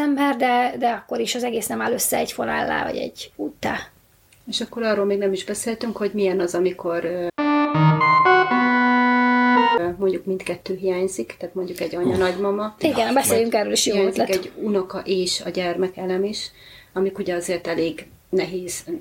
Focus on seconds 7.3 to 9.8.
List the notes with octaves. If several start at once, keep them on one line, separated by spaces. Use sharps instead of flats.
D4
D#3
C6
F#4
B3
A#4